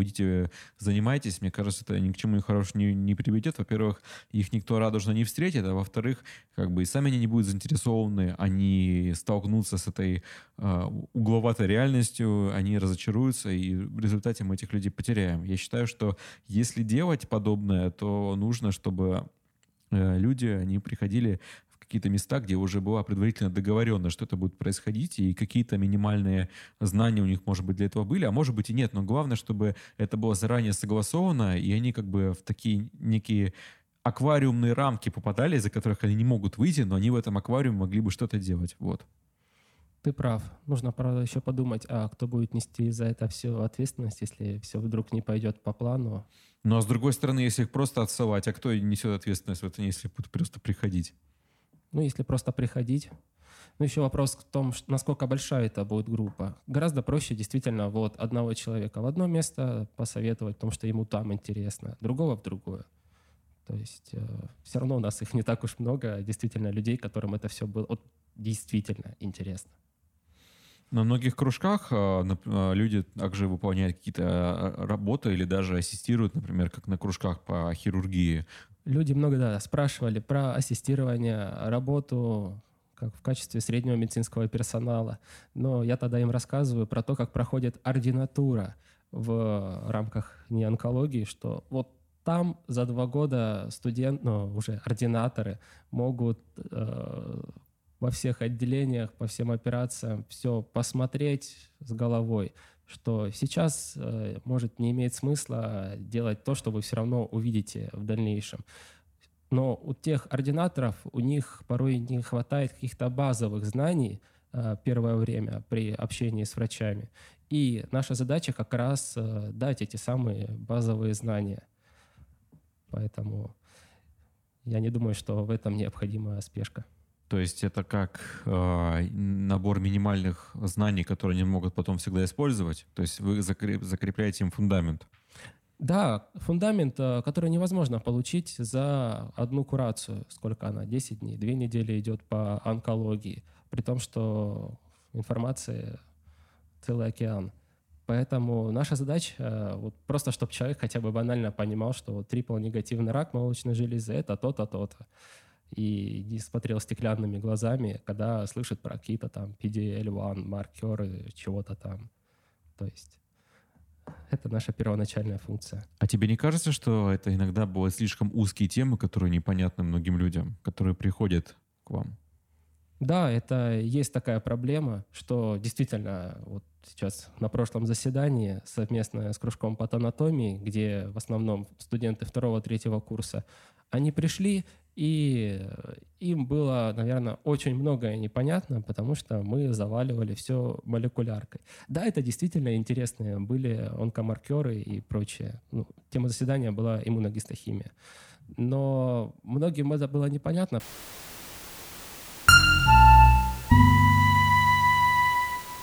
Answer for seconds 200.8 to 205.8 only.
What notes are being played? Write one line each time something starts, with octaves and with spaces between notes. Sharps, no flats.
F1 F6
B1 A5
D2 G2 B3 B5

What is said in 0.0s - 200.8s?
идите, занимайтесь, мне кажется, это ни к чему хорошему не, не приведет. Во-первых, их никто радужно не встретит, а во-вторых, как бы и сами они не будут заинтересованы, они столкнутся с этой э, угловатой реальностью, они разочаруются, и в результате мы этих людей потеряем. Я считаю, что если делать подобное, то нужно, чтобы э, люди, они приходили в какие-то места, где уже была предварительно договорено, что это будет происходить, и какие-то минимальные знания у них, может быть, для этого были, а может быть и нет. Но главное, чтобы это было заранее согласовано, и они как бы в такие некие аквариумные рамки попадали, из-за которых они не могут выйти, но они в этом аквариуме могли бы что-то делать. Вот. Ты прав. Нужно, правда, еще подумать, а кто будет нести за это все ответственность, если все вдруг не пойдет по плану. Ну, а с другой стороны, если их просто отсылать, а кто несет ответственность в этом, если будут просто приходить? Ну, если просто приходить. Ну, еще вопрос в том, насколько большая это будет группа. Гораздо проще действительно вот одного человека в одно место посоветовать, потому что ему там интересно, другого в другое. То есть э, все равно у нас их не так уж много, действительно, людей, которым это все было вот, действительно интересно. На многих кружках а, а, люди также выполняют какие-то а, работы или даже ассистируют, например, как на кружках по хирургии. Люди много да, спрашивали про ассистирование, работу как в качестве среднего медицинского персонала. Но я тогда им рассказываю про то, как проходит ординатура в рамках неонкологии, что вот там за два года студент, ну, уже ординаторы могут э, во всех отделениях, по всем операциям, все посмотреть с головой, что сейчас э, может не иметь смысла делать то, что вы все равно увидите в дальнейшем. Но у тех ординаторов, у них порой не хватает каких-то базовых знаний э, первое время при общении с врачами. И наша задача как раз э, дать эти самые базовые знания. Поэтому я не думаю, что в этом необходима спешка. То есть это как э, набор минимальных знаний, которые они могут потом всегда использовать. То есть вы закреп, закрепляете им фундамент. Да, фундамент, э, который невозможно получить за одну курацию. Сколько она? 10 дней, 2 недели идет по онкологии. При том, что информации целый океан. Поэтому наша задача э, вот просто, чтобы человек хотя бы банально понимал, что трипл негативный рак молочной железы это то-то, то-то и не смотрел стеклянными глазами, когда слышит про какие-то там PDL-1 маркеры, чего-то там. То есть Это наша первоначальная функция. А тебе не кажется, что это иногда бывают слишком узкие темы, которые непонятны многим людям, которые приходят к вам? Да, это есть такая проблема, что действительно вот сейчас на прошлом заседании совместно с кружком патанатомии, где в основном студенты второго-третьего курса, они пришли и им было, наверное, очень многое непонятно, потому что мы заваливали все молекуляркой. Да, это действительно интересные были онкомаркеры и прочее. Ну, тема заседания была иммуногистохимия. Но многим это было непонятно,